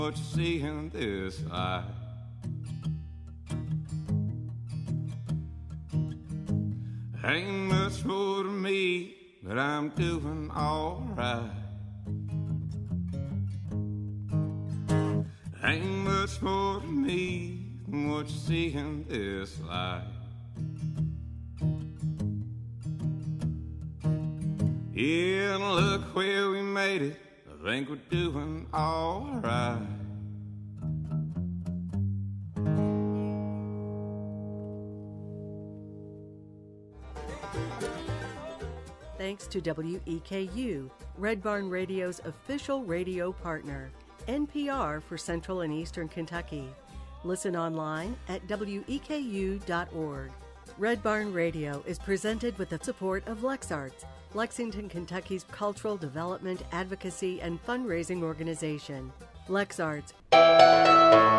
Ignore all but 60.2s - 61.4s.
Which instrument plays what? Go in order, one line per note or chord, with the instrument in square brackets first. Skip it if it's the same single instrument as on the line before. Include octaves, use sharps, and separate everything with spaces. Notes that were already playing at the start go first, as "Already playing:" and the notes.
[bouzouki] E3 G5
F#5
A2
E5
A2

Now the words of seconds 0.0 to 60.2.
what you see in this life. Ain't much more to me, but I'm doing alright. Ain't much more to me than what you see in this life. Yeah, and look where we made it. Think we're doing alright. Thanks to WEKU, Red Barn Radio's official radio partner, NPR for Central and Eastern Kentucky. Listen online at weku.org. Red Barn Radio is presented with the support of LexArts, Lexington, Kentucky's cultural development, advocacy, and fundraising organization. LexArts,